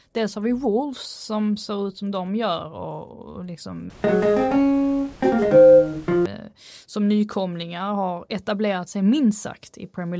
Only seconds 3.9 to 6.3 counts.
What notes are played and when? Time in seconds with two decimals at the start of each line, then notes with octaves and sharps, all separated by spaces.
4.04 G#3
4.08 F#3 G#4
4.22 G#3
4.36 C4
4.51 C#4
5.22 C4 F#4
5.32 A#3
5.38 G#4
5.42 G#3
5.51 D#3 C5
6.08 F3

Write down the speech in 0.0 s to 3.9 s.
dels har vi Wolves som ser ut som de gör och, och liksom